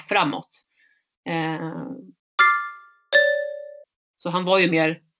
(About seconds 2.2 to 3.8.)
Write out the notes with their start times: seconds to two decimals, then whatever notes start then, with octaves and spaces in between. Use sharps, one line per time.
2.39 D6 F6 A6 C7
3.13 C#5 D5 A6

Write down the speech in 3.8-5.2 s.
så han var ju mer